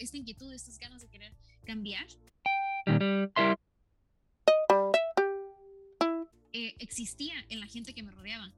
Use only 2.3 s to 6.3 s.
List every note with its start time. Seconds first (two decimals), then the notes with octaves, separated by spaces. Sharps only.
2.46 G5
2.87 A#2 D#3 G3
3.01 G3
3.36 G3 E4 A#4 E5 C6
4.48 D#5
4.70 G3
4.94 E5
5.17 G4
6.01 E4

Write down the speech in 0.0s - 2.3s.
Esta inquietud, estas ganas de querer cambiar